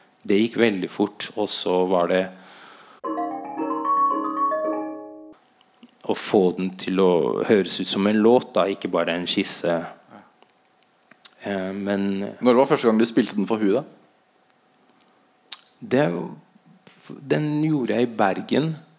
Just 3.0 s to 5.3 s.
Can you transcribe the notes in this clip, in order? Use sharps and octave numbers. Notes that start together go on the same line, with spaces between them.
D#4 G4 A#4 C#5 C6
F5
G5
G#5
D#4 G4 A#4 C#5 A#5
C6
C#6
C#6
D#4 G#4 C#5 C6
D#6
C#6
D#5
D#4 G#4 C#5
G#5